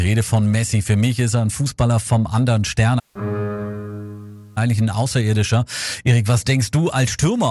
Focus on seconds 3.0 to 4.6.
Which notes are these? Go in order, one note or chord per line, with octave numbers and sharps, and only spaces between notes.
G#2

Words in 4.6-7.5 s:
eigentlich ein Außerirdischer. Erik, was denkst du als Stürmer